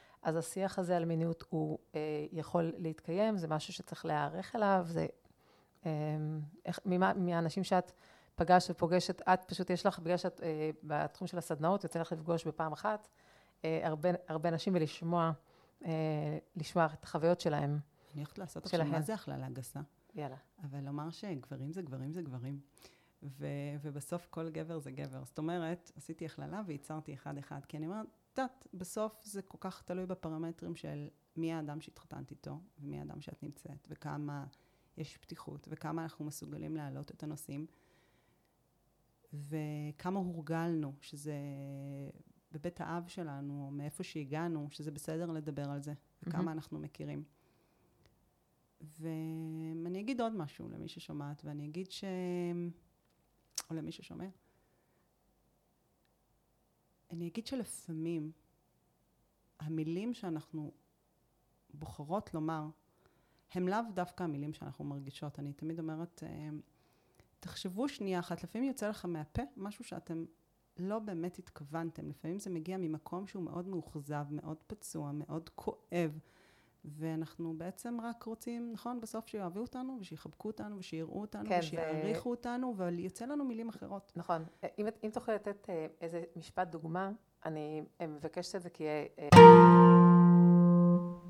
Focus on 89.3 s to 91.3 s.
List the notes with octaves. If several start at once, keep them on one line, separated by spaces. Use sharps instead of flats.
F3 A#4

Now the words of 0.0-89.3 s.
אז השיח הזה על מיניות הוא אה, יכול להתקיים, זה משהו שצריך להיערך אליו, זה... אה, איך, ממה, מהאנשים שאת פגשת ופוגשת, את פשוט יש לך, בגלל שאת אה, בתחום של הסדנאות, יוצא לך לפגוש בפעם אחת אה, הרבה, הרבה נשים ולשמוע, אה, לשמוע את החוויות שלהם. אני הולכת לעשות עכשיו. מה זה הכללה גסה? יאללה. אבל לומר שגברים זה גברים זה גברים. ו, ובסוף כל גבר זה גבר. זאת אומרת, עשיתי הכללה וייצרתי אחד-אחד. כי אני אומרת, את יודעת, בסוף זה כל כך תלוי בפרמטרים של מי האדם שהתחתנת איתו, ומי האדם שאת נמצאת, וכמה יש פתיחות, וכמה אנחנו מסוגלים להעלות את הנושאים, וכמה הורגלנו, שזה בבית האב שלנו, או מאיפה שהגענו, שזה בסדר לדבר על זה, וכמה אנחנו מכירים. ואני אגיד עוד משהו למי ששומעת, ואני אגיד ש... או למי ששומע. אני אגיד שלפעמים המילים שאנחנו בוחרות לומר, הם לאו דווקא המילים שאנחנו מרגישות. אני תמיד אומרת, אה, תחשבו שנייה אחת, לפעמים יוצא לך מהפה משהו שאתם לא באמת התכוונתם. לפעמים זה מגיע ממקום שהוא מאוד מאוכזב, מאוד פצוע, מאוד כואב. ואנחנו בעצם רק רוצים, נכון, בסוף שיאהבו אותנו, ושיחבקו אותנו, ושיראו אותנו, כן, ושיעריכו אותנו, אבל יוצא לנו מילים אחרות. נכון. אם, אם תוכלי לתת אה, איזה משפט דוגמה, אני אה, מבקשת את זה כי אה,